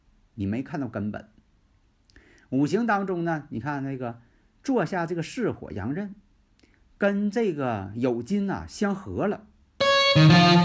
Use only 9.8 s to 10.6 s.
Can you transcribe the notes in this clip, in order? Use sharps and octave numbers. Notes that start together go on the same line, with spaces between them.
C#5
D#3
F3 F4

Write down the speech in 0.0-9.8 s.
你没看到根本。五行当中呢，你看那个坐下这个巳火阳刃，跟这个酉金呐相合了。